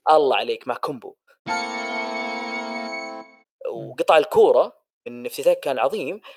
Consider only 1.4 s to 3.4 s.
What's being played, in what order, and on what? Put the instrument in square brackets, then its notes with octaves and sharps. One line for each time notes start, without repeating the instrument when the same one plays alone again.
[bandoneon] A3 C4 E4 [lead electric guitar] A#3 [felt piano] F5 A5 F6 [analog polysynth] C#7